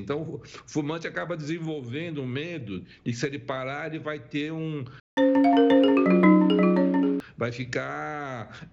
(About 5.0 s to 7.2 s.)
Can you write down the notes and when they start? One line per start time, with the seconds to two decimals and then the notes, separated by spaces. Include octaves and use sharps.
5.17 C#4 C5
5.35 C#4
5.44 F5
5.53 C#4 A#4
5.70 C#4 C5
5.84 G#4
5.88 C#4
5.97 F#4
6.06 F#3 F4
6.23 F#3 D#4
6.41 C#4
6.50 G#4
6.59 F#3 F4
6.76 C#4 C#5
6.94 C#4
7.03 G#4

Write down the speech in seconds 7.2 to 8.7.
vai ficar